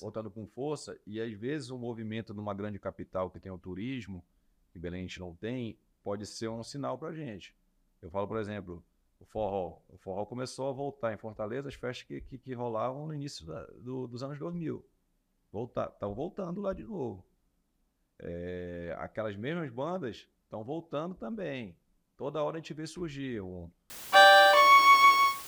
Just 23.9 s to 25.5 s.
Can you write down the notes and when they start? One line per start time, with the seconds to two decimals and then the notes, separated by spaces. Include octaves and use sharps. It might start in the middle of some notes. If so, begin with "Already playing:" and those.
24.13 D5 G5
24.55 C#6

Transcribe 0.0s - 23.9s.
voltando com força, e às vezes o movimento numa grande capital que tem o turismo, que Belém a gente não tem, pode ser um sinal para a gente. Eu falo, por exemplo, o forró. O forró começou a voltar em Fortaleza, as festas que, que, que rolavam no início da- do- dos anos 2000. Estão voltando lá de novo. É, aquelas mesmas bandas estão voltando também. Toda hora a gente vê surgir um,